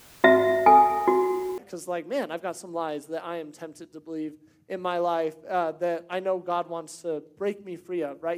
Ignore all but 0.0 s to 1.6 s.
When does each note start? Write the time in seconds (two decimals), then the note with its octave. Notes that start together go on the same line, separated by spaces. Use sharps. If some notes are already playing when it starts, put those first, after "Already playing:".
0.24 F#4 E5
0.66 A4 G#5
1.08 F#4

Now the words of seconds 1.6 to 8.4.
Because, like, man, I've got some lies that I am tempted to believe in my life uh, that I know God wants to break me free of, right?